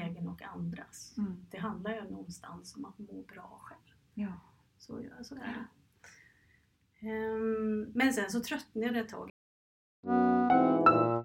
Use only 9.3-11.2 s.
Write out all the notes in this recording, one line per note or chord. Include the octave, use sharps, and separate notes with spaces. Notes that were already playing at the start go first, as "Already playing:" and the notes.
F#2 B3
G#2 B2 E3 C4 F#5
A#2 E6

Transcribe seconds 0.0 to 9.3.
egen och andras. Mm. Det handlar ju någonstans om att må bra själv. Ja. Så, så är det. Ehm, Men sen så tröttnade jag ett tag.